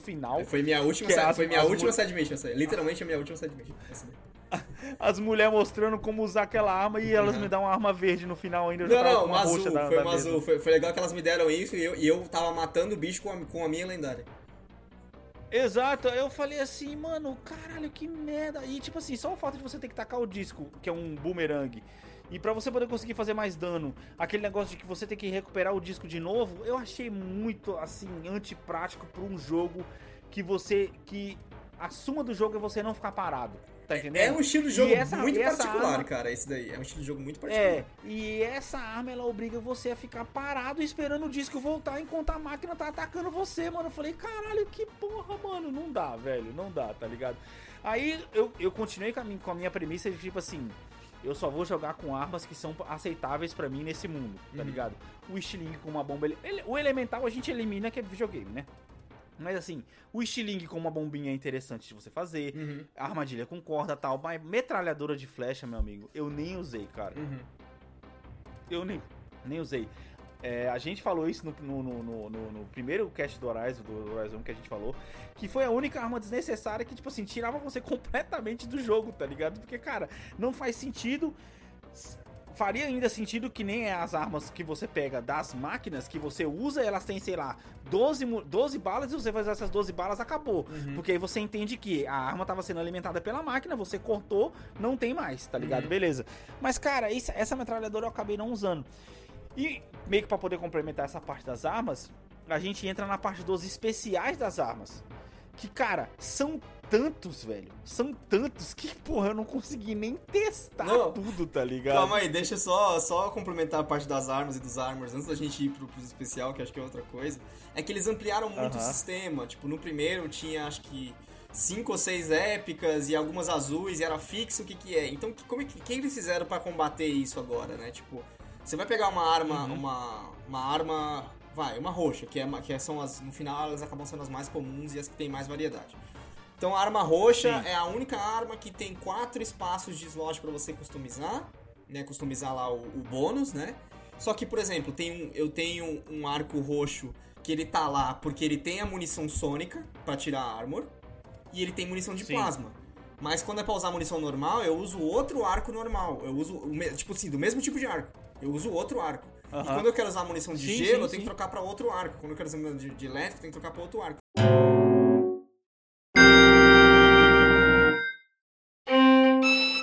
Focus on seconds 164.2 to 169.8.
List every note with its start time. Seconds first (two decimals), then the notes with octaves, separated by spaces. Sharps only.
164.37 A2 C3 A#3 C#4 F#4
166.16 B1 F3 C4 G4 A#4 G6 C7
168.87 C4
169.43 E6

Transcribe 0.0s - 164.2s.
final. Foi minha última, side, as, foi minha última side mission, essa, literalmente a minha última side mission. As mulheres mostrando como usar aquela arma e elas uhum. me dão uma arma verde no final ainda. não, não, uma azul, da, foi da uma azul. Foi, foi, legal que elas me deram isso e eu, e eu tava matando o bicho com a, com a minha lendária. Exato, eu falei assim, mano, caralho, que merda. E tipo assim, só o fato de você ter que tacar o disco, que é um boomerang, e para você poder conseguir fazer mais dano, aquele negócio de que você tem que recuperar o disco de novo, eu achei muito assim antiprático para um jogo que você que a suma do jogo é você não ficar parado. Tá É entendendo? um estilo de jogo essa- muito essa particular, arma- cara, esse daí. É um estilo de jogo muito particular. É, e essa arma ela obriga você a ficar parado esperando o disco voltar enquanto a máquina tá atacando você, mano. Eu falei, caralho, que porra, mano. Não dá, velho, não dá, tá ligado? Aí eu, eu continuei com a, minha, com a minha premissa de tipo assim. Eu só vou jogar com armas que são aceitáveis pra mim nesse mundo, tá Uhum. ligado? O estilingue com uma bomba. ele- ele- o elemental a gente elimina que é videogame, né? Mas assim, o estilingue com uma bombinha é interessante de você fazer. Uhum, armadilha com corda e tal. Mas metralhadora de flecha, meu amigo, eu nem usei, cara. uhum. Eu nem, nem usei. É, a gente falou isso no, no, no, no- primeiro cast do Horizon, do Horizon que a gente falou, que foi a única arma desnecessária que, tipo assim, tirava você completamente do jogo, tá ligado? Porque, cara, não faz sentido. Faria ainda sentido que nem as armas que você pega das máquinas que você usa, elas têm, sei lá, 12, mu- 12 balas e você vai usar essas 12 balas, acabou. Uhum. Porque aí você entende que a arma tava sendo alimentada pela máquina, você cortou, não tem mais, tá ligado? Uhum. Beleza. Mas, cara, essa metralhadora eu acabei não usando. E meio que pra poder complementar essa parte das armas, a gente entra na parte dos especiais das armas. Que, cara, são tantos, velho. São tantos que, porra, eu não consegui nem testar Não. tudo, tá ligado? Calma aí, deixa só, só complementar a parte das armas e dos armors antes da gente ir pro, pro especial, que acho que é outra coisa. É que eles ampliaram muito o Aham. sistema. Tipo, no primeiro tinha acho que cinco ou seis épicas e algumas azuis e era fixo o que que é. Então, que, como é que, que eles fizeram pra combater isso agora, né? Tipo, você vai pegar uma arma, Uhum. uma, uma arma, vai, uma roxa, que, é, que são as, no final elas acabam sendo as mais comuns e as que tem mais variedade. Então a arma roxa Sim. é a única arma que tem quatro espaços de slot pra você customizar, né? Customizar lá o, o bônus, né? Só que, por exemplo, tem um, eu tenho um arco roxo que ele tá lá porque ele tem a munição sônica pra tirar armor e ele tem munição de Sim. plasma. Mas quando é pra usar munição normal, eu uso outro arco normal. Eu uso, tipo assim, do mesmo tipo de arco. Eu uso outro arco. E Aham. quando eu quero usar munição de Sim, gelo, sim, eu tenho sim. que trocar pra outro arco. Quando eu quero usar munição de, de elétrico, eu tenho que trocar pra outro arco.